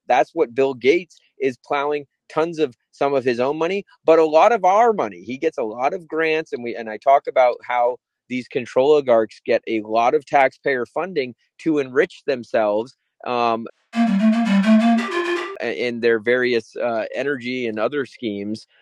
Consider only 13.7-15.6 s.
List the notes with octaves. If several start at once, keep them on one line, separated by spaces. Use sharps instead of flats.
A#3
G3
A3
A#3
G3
A3
A#3
G4
F4
F4
G4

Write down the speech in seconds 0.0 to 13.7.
that's what bill gates is plowing tons of some of his own money but a lot of our money. He gets a lot of grants and we and i talk about how these control oligarchs get a lot of taxpayer funding to enrich themselves um,